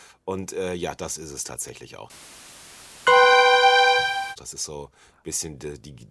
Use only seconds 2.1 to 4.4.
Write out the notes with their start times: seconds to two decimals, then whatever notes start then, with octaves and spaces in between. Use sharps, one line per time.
3.07 B4 G5 C6 F#6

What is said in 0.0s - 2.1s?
Und äh, ja, das ist es tatsächlich auch.